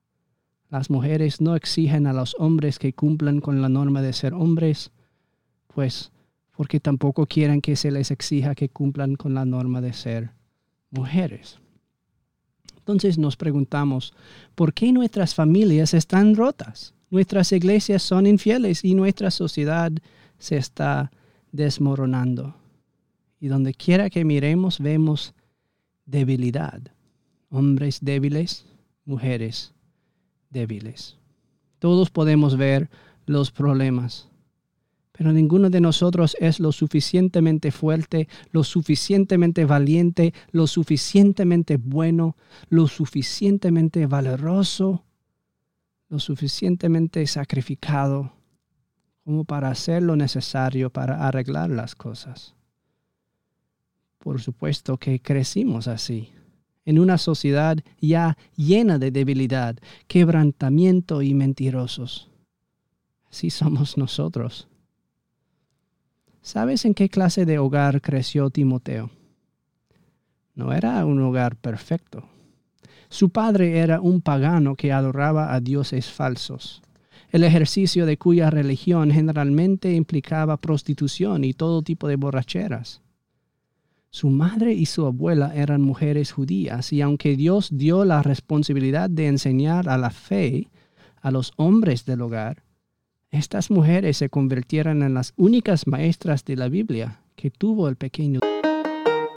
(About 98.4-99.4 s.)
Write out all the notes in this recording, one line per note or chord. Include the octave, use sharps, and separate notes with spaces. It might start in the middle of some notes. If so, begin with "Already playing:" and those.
D#4 G#4
D#4
D#4
D#3 A#4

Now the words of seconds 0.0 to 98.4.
Las mujeres no exigen a los hombres que cumplan con la norma de ser hombres, pues porque tampoco quieren que se les exija que cumplan con la norma de ser mujeres. Entonces nos preguntamos, ¿por qué nuestras familias están rotas? Nuestras iglesias son infieles y nuestra sociedad se está desmoronando. Y donde quiera que miremos vemos debilidad. Hombres débiles, mujeres débiles. Todos podemos ver los problemas pero ninguno de nosotros es lo suficientemente fuerte, lo suficientemente valiente, lo suficientemente bueno, lo suficientemente valeroso, lo suficientemente sacrificado como para hacer lo necesario para arreglar las cosas. Por supuesto que crecimos así, en una sociedad ya llena de debilidad, quebrantamiento y mentirosos. Así somos nosotros. ¿Sabes en qué clase de hogar creció Timoteo? No era un hogar perfecto. Su padre era un pagano que adoraba a dioses falsos, el ejercicio de cuya religión generalmente implicaba prostitución y todo tipo de borracheras. Su madre y su abuela eran mujeres judías y aunque Dios dio la responsabilidad de enseñar a la fe a los hombres del hogar, estas mujeres se convirtieron en las únicas maestras de la Biblia que tuvo el pequeño